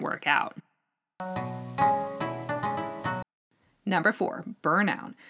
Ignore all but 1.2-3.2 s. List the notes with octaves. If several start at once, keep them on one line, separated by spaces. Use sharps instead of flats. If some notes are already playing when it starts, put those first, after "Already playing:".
Already playing: F#3 F#4
B2
G#3 C#4
B2 E4
D4
G#3 C#4
E4
B2 F#3 F#4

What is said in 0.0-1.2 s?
work out.